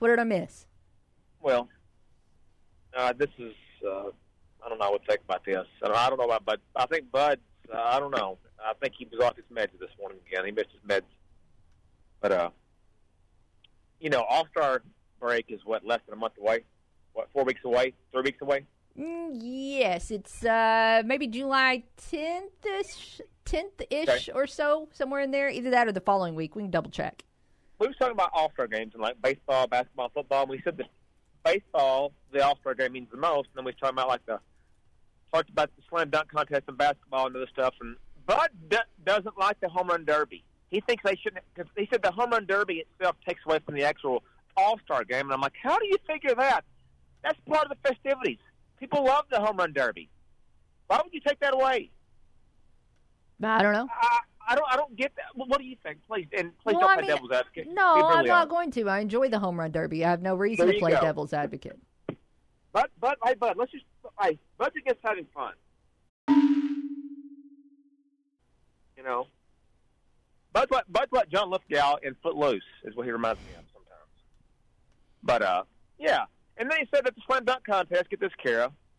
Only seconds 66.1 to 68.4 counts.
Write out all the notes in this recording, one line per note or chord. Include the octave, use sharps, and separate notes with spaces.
C#4 D4